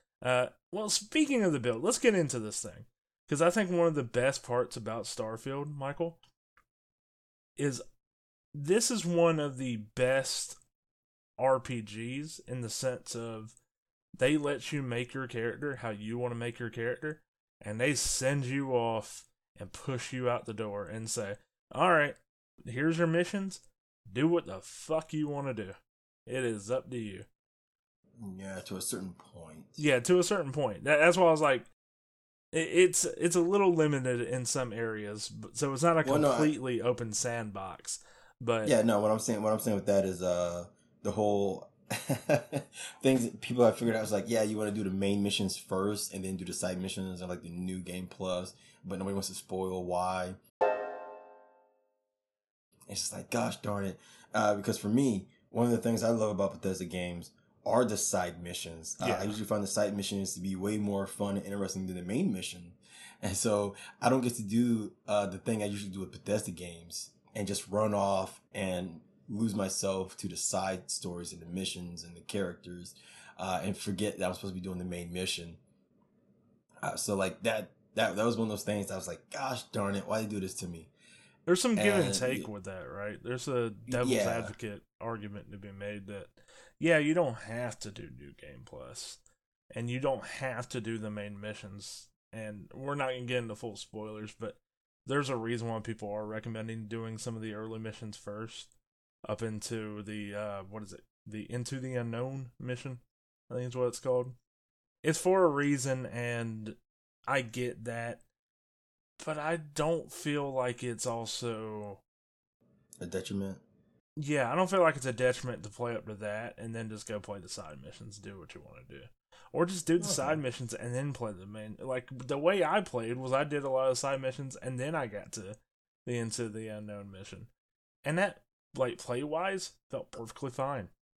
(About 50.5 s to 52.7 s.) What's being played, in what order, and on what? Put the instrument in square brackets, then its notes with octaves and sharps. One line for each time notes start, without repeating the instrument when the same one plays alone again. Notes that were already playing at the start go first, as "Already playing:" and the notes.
[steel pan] G#4 C5 D#5 F5 F#5 A5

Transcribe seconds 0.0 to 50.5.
uh, well, speaking of the build, let's get into this thing. Because I think one of the best parts about Starfield, Michael, is this is one of the best RPGs in the sense of they let you make your character how you want to make your character, and they send you off and push you out the door and say, All right, here's your missions. Do what the fuck you want to do. It is up to you. Yeah, to a certain point. Yeah, to a certain point. That, that's why I was like, it's it's a little limited in some areas, so it's not a completely no, I, open sandbox. But yeah, no. What I'm saying, what I'm saying with that is, uh, the whole things people have figured out is like, yeah, you want to do the main missions first and then do the side missions and like the new game plus, but nobody wants to spoil why.